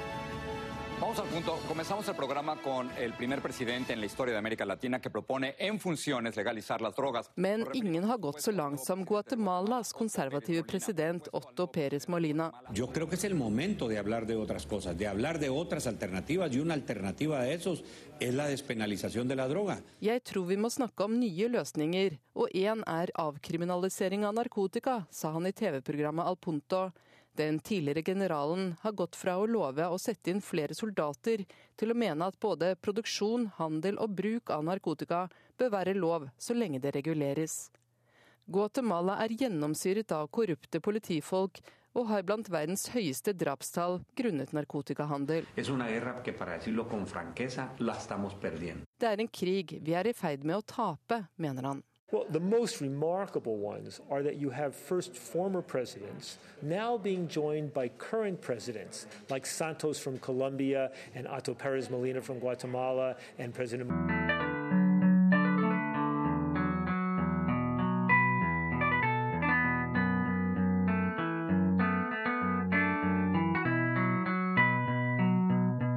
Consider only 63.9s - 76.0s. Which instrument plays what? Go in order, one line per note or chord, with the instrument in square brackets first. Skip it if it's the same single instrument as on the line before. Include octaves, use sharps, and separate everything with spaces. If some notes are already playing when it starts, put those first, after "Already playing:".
Already playing: [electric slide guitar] E2 F#3
A3
D5
D3 B4
F#3
F#3
D3 D5
B4
A3 A4
B4
D3
E2
F#3
F#3
E2
B2
F#3
B2 B4
E2
B2
D5
B4
B2 A4
E2
D4
B3
B2
F#2 B3
F#2
F#2
A3
E3
F#2
A3 B3
A3
B3
F#2
A3 D4
F#2
E3
F#4
B2 E4
F#3
F#3
B2 B4
B2
F#3
B2
B2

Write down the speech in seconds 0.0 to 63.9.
Vamos al punto. Comenzamos el programa con el primer presidente en la historia de América Latina que propone en funciones legalizar las drogas. Men ingen har gått så langt som Guatemalas konservative president Otto Pérez Molina. Yo creo que es el momento de hablar de otras cosas, de hablar de otras alternativas y una alternativa de esos es la despenalización de la droga. Jeg tror vi må snakke om nye løsninger, og én er avkriminalisering av narkotika, sa han i TV-programmet Al Punto. Den tidligere generalen har gått fra å love å sette inn flere soldater, til å mene at både produksjon, handel og bruk av narkotika bør være lov så lenge det reguleres. Guatemala er gjennomsyret av korrupte politifolk og har blant verdens høyeste drapstall grunnet narkotikahandel. Det er en krig vi er i ferd med å tape, mener han. Well, the most remarkable ones are that you have first former presidents now being joined by current presidents like Santos from Colombia and Otto Perez Molina from Guatemala and President